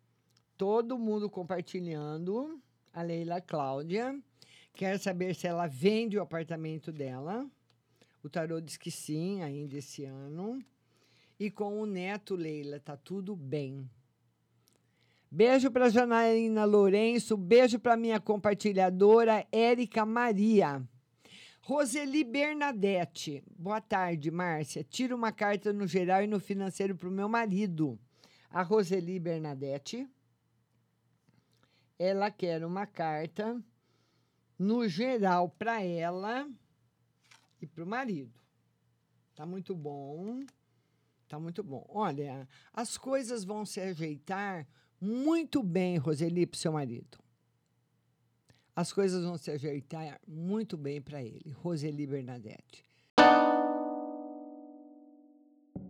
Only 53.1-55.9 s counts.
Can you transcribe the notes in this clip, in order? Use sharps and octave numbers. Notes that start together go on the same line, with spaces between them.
B3 D4 D#4 F#5 A5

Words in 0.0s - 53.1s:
todo mundo compartilhando a Leila Cláudia. Quer saber se ela vende o apartamento dela. O tarô diz que sim, ainda esse ano. E com o neto, Leila, tá tudo bem. Beijo para Janaína Lourenço, beijo para minha compartilhadora Érica Maria. Roseli Bernadette, boa tarde, Márcia. Tira uma carta no geral e no financeiro para o meu marido. A Roseli Bernadette ela quer uma carta no geral para ela e para o marido. Tá muito bom. Tá muito bom. Olha, as coisas vão se ajeitar muito bem, Roseli, para seu marido. As coisas vão se ajeitar muito bem para ele, Roseli Bernadette.